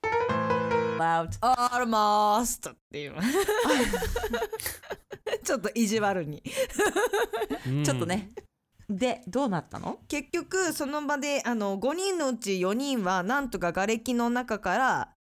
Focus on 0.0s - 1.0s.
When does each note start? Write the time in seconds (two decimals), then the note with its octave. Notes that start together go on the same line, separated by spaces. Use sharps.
0.04 A4
0.12 A#4
0.20 B4
0.29 A2 E3 C5
0.50 B4
0.71 A#4